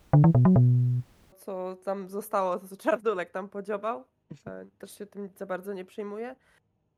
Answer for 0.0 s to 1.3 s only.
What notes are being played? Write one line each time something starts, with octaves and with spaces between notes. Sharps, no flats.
D3
E3
B2
F#3
B2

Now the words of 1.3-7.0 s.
co tam zostało, to co Czardulek tam podziobał. E, Też się tym za bardzo nie przejmuję.